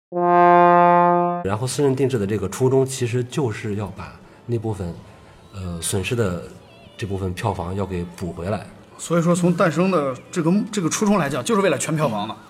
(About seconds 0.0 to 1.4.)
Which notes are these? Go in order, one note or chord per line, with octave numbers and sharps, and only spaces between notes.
F3